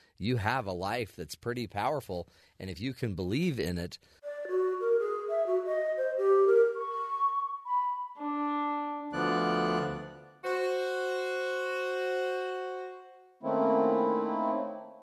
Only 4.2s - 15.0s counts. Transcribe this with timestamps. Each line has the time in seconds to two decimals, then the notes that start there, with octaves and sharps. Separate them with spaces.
4.24 D5
4.48 F#4
4.81 A#4
4.99 G#4
5.30 E5
5.47 F#4
5.66 D#5
5.97 C5
6.17 G4
6.47 A#4
6.76 C#6
7.66 B5
8.18 D4
9.13 D2 D3 F3 B3 D5 F#6
10.44 F#4 C5
13.43 D#3 A3 A#3 C4 C#4 E4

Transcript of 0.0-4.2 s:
you have a life that's pretty powerful. And if you can believe in it,